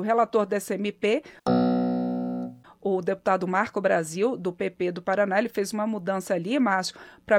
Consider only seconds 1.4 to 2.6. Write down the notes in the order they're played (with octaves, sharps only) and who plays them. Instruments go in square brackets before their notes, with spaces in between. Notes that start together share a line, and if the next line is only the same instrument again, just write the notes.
[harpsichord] B1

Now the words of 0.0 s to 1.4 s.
O relator dessa MP,